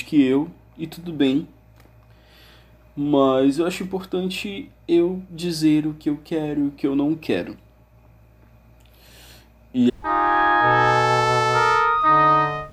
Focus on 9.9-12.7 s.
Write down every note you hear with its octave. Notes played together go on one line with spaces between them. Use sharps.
D#4 F4 G4 G#5
B2 A4
A#4 D#6
D3 D#4 D#5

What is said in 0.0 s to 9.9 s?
que eu e tudo bem. Mas eu acho importante eu dizer o que eu quero e o que eu não quero. E